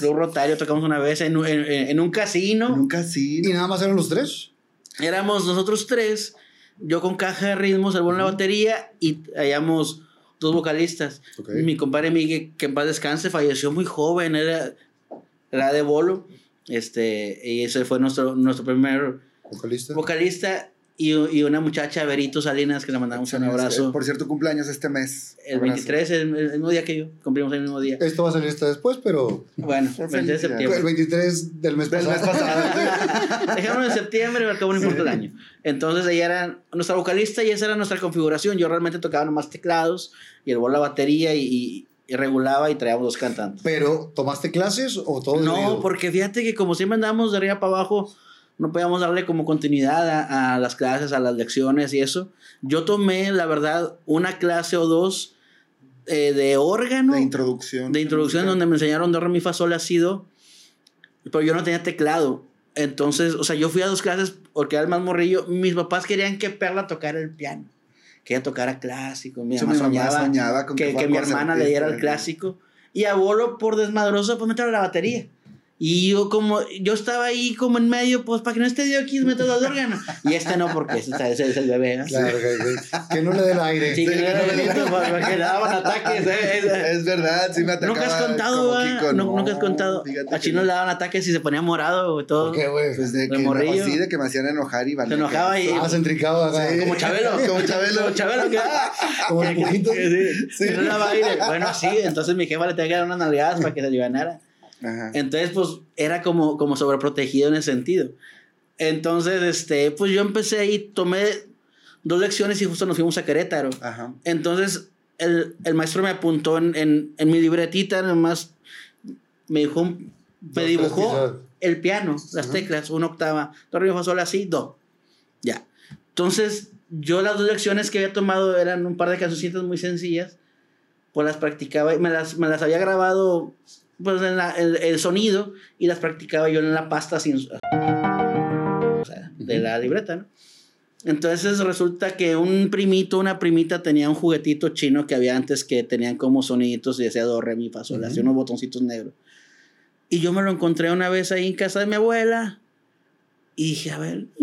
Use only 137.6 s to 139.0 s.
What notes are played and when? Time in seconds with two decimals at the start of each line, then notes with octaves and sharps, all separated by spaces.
137.63 F5
137.72 D#3 F#5
137.82 G5
137.88 D#3 F#5
138.04 G3 F#5
138.19 A#3 F#5
138.34 D#3 G5
138.51 D#3
138.66 G3
138.81 A#3